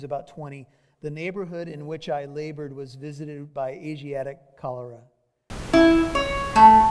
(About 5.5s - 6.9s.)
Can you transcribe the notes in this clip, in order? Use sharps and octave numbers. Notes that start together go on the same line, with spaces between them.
E4
C#5
A3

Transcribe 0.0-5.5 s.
about 20, the neighborhood in which I labored was visited by Asiatic cholera.